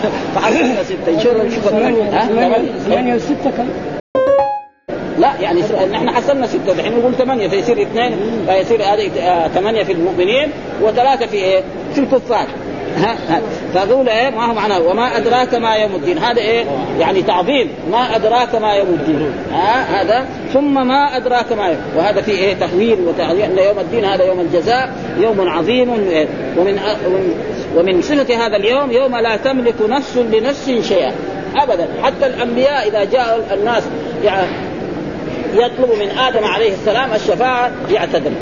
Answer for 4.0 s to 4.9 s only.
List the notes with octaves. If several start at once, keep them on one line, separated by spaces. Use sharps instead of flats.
C5
C#5
G#5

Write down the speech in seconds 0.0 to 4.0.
فحصلنا ستة. إن شاء الله نشوف ها؟ ثمانية وستة كم؟